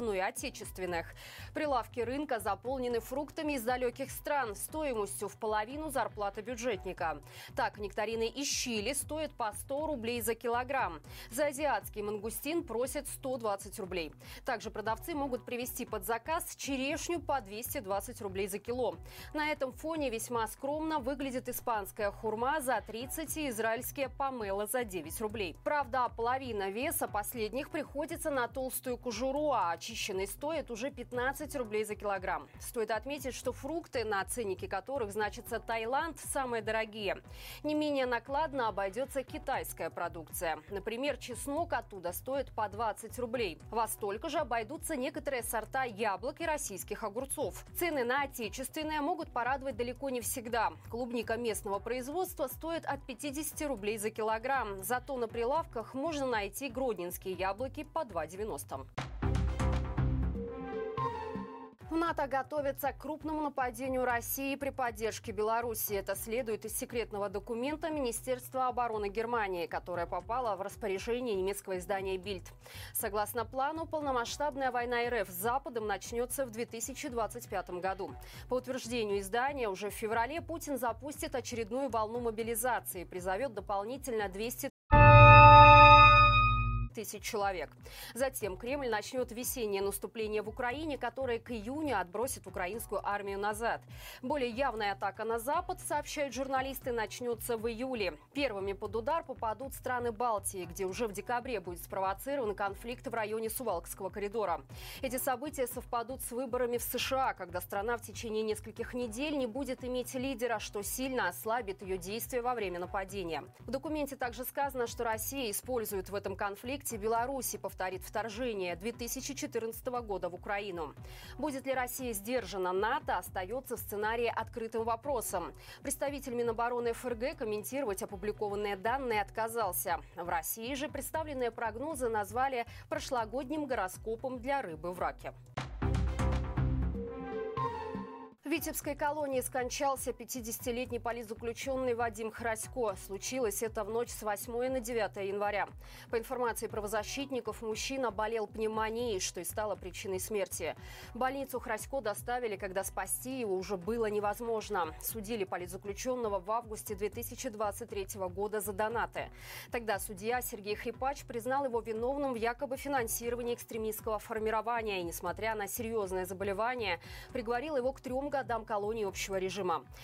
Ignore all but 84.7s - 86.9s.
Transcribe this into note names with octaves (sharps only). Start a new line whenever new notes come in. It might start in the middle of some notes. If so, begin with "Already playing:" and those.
G#1 A#2 D4 A5 D#6